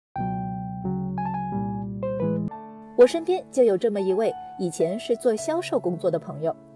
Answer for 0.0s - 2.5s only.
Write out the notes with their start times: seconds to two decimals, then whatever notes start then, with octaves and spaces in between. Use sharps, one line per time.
0.16 C#2 B2 F#3 G5
0.84 D2 C#3 F#3
1.18 G#5
1.26 A5
1.34 G#5
1.52 C2 A#2 G3
2.03 C5
2.20 A2 E3 G#3 B4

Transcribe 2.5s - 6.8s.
我身边就有这么一位以前是做销售工作的朋友，